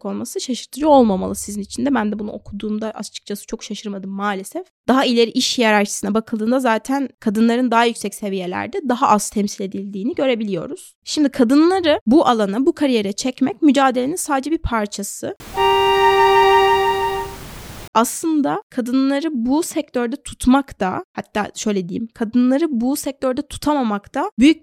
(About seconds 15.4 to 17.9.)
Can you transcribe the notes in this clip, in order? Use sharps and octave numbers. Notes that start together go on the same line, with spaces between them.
G4 A#5